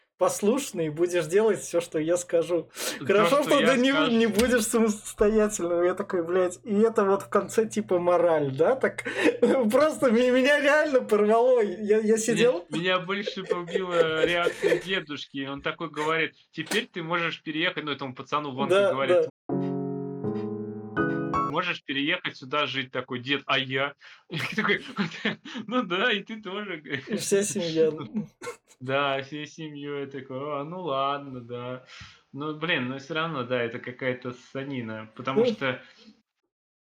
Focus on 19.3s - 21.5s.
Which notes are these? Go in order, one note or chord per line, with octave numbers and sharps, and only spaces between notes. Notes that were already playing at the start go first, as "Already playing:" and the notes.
C#3 F#3
A2 G#3
C#3 E3 G#3 D#6 F#6
C#6 E6